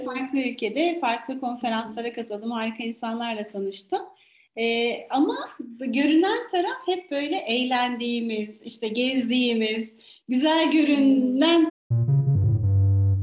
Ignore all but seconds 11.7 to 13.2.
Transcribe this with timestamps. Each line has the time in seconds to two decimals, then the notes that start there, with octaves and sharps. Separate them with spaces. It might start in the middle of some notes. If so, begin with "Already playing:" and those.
11.90 A#2
12.08 C#3
12.27 C#3
12.35 G2
12.44 A2
12.63 G2